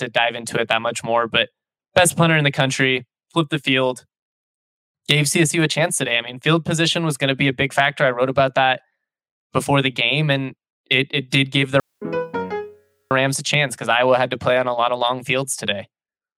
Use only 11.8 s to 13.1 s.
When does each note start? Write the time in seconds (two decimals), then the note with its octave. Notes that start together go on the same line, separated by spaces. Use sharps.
12.01 E3 G#3
12.13 B4
12.33 F#2 A#4
12.50 G#4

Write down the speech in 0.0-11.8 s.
to dive into it that much more. But best punter in the country, flipped the field, gave CSU a chance today. I mean, field position was going to be a big factor. I wrote about that before the game, and it, it did give the